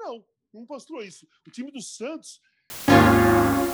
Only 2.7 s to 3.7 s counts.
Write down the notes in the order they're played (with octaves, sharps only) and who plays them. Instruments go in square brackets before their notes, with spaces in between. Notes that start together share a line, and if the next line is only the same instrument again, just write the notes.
[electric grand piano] G#1 D#2 [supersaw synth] C#4 F4 C#5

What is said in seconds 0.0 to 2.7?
Não, não mostrou isso. O time do Santos